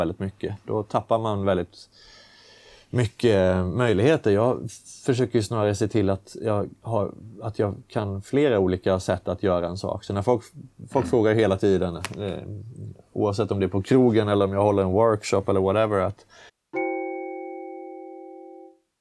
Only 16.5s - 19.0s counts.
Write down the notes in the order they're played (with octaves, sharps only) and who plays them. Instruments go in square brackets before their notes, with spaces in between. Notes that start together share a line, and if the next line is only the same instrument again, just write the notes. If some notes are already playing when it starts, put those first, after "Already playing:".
[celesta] E4 F#4 C5 G5 C#7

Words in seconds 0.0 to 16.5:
väldigt mycket. Då tappar man väldigt mycket möjligheter. Jag försöker snarare se till att jag, har, att jag kan flera olika sätt att göra en sak. Så när folk, folk frågar hela tiden, eh, oavsett om det är på krogen eller om jag håller en workshop eller whatever, att